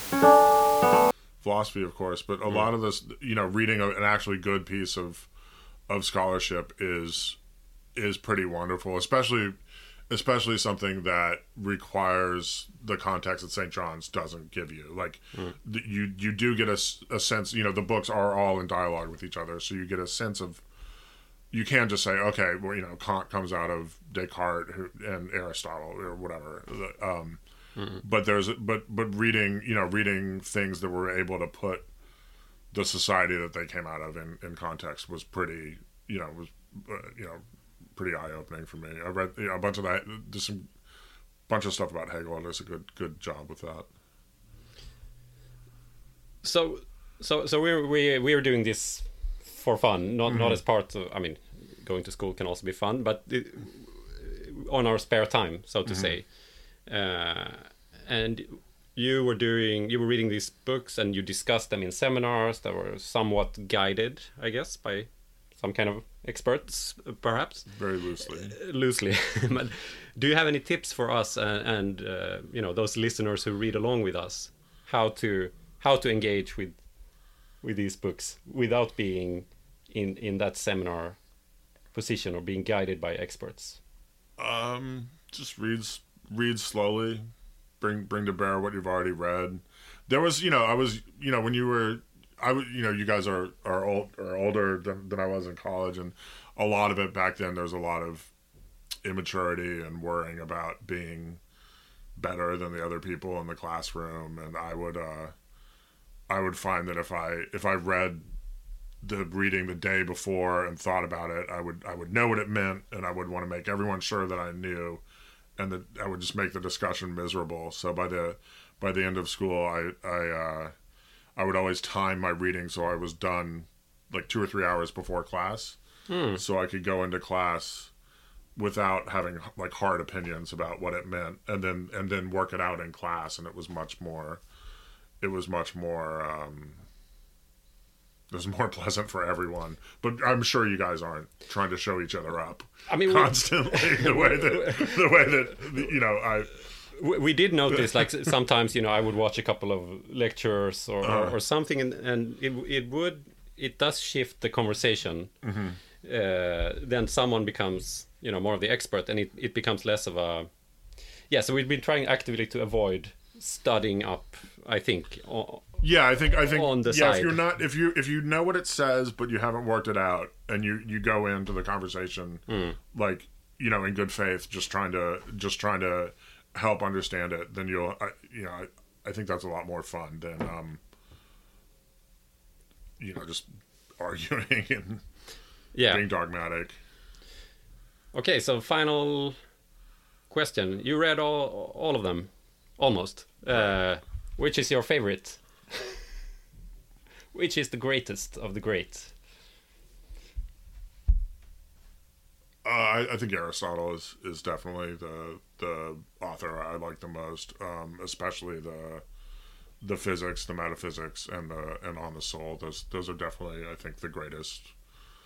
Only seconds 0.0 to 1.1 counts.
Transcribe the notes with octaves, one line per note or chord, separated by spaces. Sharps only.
C#4
D4 A4 D5 G#5 D6
B3
A3